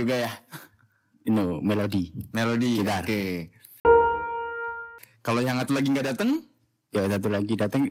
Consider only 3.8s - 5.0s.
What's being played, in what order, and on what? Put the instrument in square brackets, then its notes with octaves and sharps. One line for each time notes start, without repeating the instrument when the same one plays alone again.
[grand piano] A#4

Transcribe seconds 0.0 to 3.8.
juga ya. Ini melodi. Melodi. Oke.